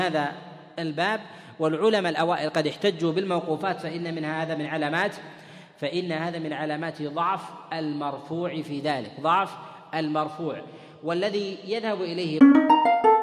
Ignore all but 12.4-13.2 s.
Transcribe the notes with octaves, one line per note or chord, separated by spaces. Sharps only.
C#4
D#4
A#5
F5
A4